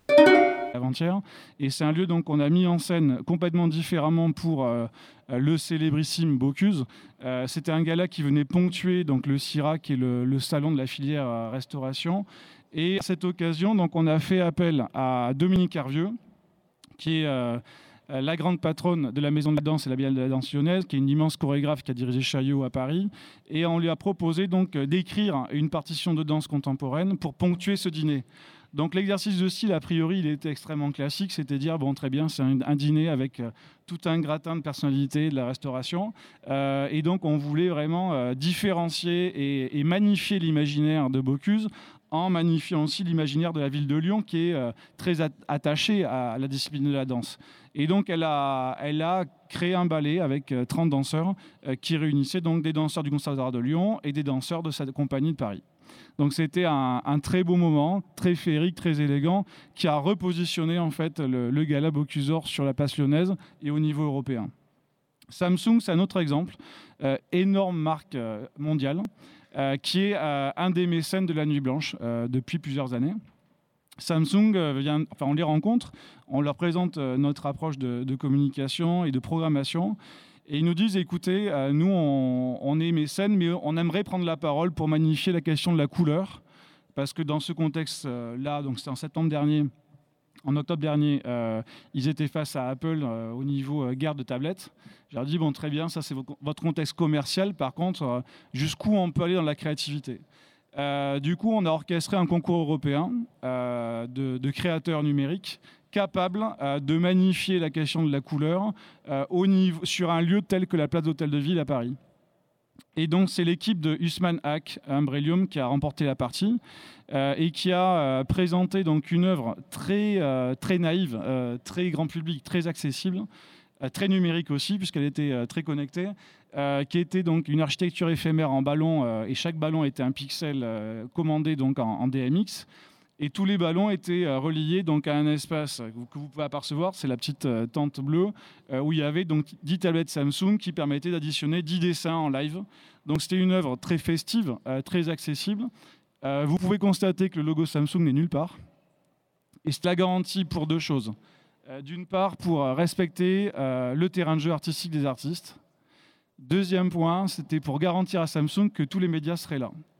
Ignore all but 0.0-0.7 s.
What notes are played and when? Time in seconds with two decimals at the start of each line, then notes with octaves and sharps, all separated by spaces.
0.09 D5
0.18 D#4
0.26 F#4
0.35 F5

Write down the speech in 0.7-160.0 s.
avant-hier. Et c'est un lieu donc qu'on a mis en scène complètement différemment pour euh, le célébrissime Bocuse. C'était un gala qui venait ponctuer donc le CIRA, qui est le, salon de la filière restauration. Et à cette occasion, donc, on a fait appel à Dominique Hervieux, qui est la grande patronne de la Maison de la Danse et la Biennale de la Danse lyonnaise, qui est une immense chorégraphe qui a dirigé Chaillot à Paris. Et on lui a proposé donc euh, d'écrire une partition de danse contemporaine pour ponctuer ce dîner. Donc l'exercice de style, a priori, il était extrêmement classique, c'était dire, bon, très bien, c'est un, dîner avec euh, tout un gratin de personnalité de la restauration. et donc on voulait vraiment différencier et magnifier l'imaginaire de Bocuse en magnifiant aussi l'imaginaire de la ville de Lyon qui est euh, très attachée à la discipline de la danse. Et donc elle a, créé un ballet avec 30 euh, danseurs euh, qui réunissaient donc des danseurs du Conservatoire de Lyon et des danseurs de sa compagnie de Paris. Donc c'était un, très beau moment, très féerique, très élégant, qui a repositionné en fait le, le gala Bocusor sur la place lyonnaise et au niveau européen. Samsung, c'est un autre exemple, énorme marque mondiale, qui est euh, un des mécènes de la Nuit Blanche euh, depuis plusieurs années. Samsung, vient, enfin, on les rencontre, on leur présente notre approche de, communication et de programmation. Et ils nous disent, écoutez, nous, on, on, est mécènes, mais on aimerait prendre la parole pour magnifier la question de la couleur. Parce que dans ce contexte-là, donc c'était en septembre dernier, en octobre dernier, euh, ils étaient face à Apple euh, au niveau euh, guerre de tablettes. J'ai dit, bon, très bien, ça c'est votre contexte commercial. Par contre, jusqu'où on peut aller dans la créativité? Du coup, on a orchestré un concours européen de, créateurs numériques capables de magnifier la question de la couleur sur un lieu tel que la place d'Hôtel de Ville à Paris. Et donc, c'est l'équipe de Usman Hack Umbrellium qui a remporté la partie euh, et qui a euh, présenté donc une œuvre très, euh, très naïve, très grand public, très accessible, très numérique aussi, puisqu'elle était très connectée, qui était donc une architecture éphémère en ballon, et chaque ballon était un pixel commandé donc en, DMX. Et tous les ballons étaient reliés donc à un espace que vous pouvez apercevoir, c'est la petite tente bleue, où il y avait donc 10 tablettes Samsung qui permettaient d'additionner 10 dessins en live. Donc c'était une œuvre très festive, très accessible. vous pouvez constater que le logo Samsung n'est nulle part. Et cela garantit pour deux choses. D'une part, pour respecter le terrain de jeu artistique des artistes. Deuxième point, c'était pour garantir à Samsung que tous les médias seraient là.